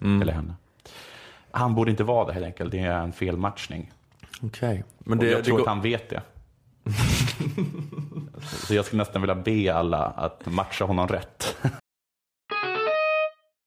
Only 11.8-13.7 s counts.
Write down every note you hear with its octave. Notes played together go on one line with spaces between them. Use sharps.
G#4
F#4
A4
D#5